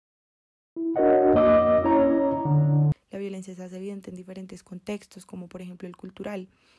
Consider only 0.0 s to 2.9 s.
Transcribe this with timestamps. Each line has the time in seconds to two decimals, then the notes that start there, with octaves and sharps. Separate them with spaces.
0.76 E4
0.96 D4 F#4 A#4 C#5 D#5 F#5
1.34 F2 A#3 D#5 D6 E6
1.83 C#4 E4 C#5 A#5
2.45 D3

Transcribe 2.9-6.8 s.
La violencia se hace evidente en diferentes contextos, como por ejemplo el cultural.